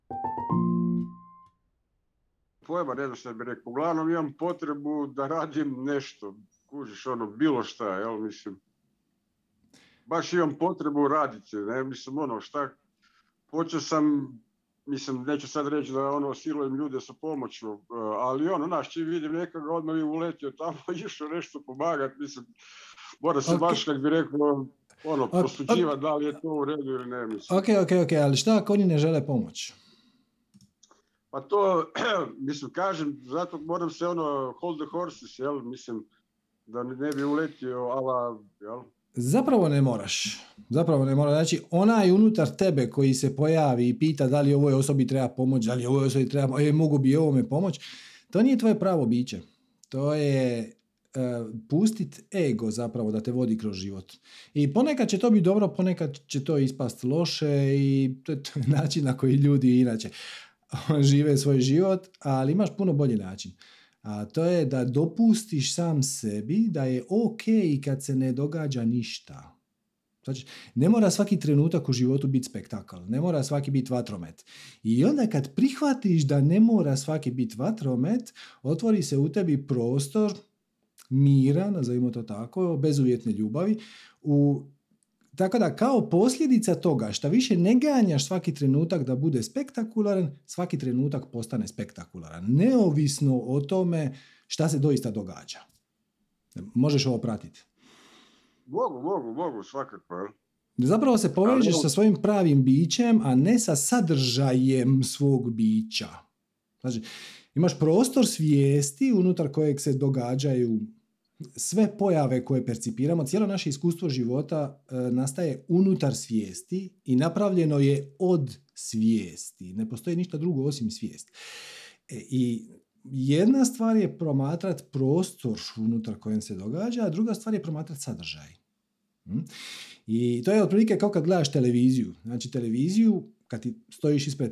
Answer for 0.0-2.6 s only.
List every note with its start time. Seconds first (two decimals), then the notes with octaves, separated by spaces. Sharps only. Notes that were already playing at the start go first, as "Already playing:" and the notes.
0.11 G5
0.24 A5
0.38 A#5
0.50 A#1 A#2 F3 C6